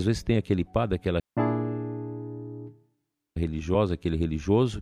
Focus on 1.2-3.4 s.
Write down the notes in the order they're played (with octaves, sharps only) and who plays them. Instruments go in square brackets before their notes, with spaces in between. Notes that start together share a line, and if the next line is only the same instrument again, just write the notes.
[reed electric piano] A#2 D4 E4 G#4 A5